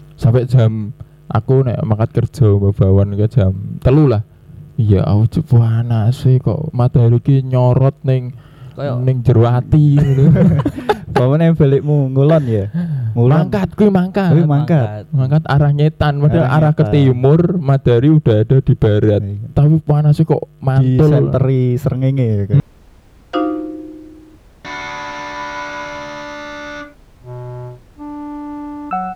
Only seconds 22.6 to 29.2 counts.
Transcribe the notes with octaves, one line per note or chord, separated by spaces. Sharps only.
D4 D#4 F4 F#4 C5 F5
D4 F#4 B5
B2
D4
F#3 F#5 E6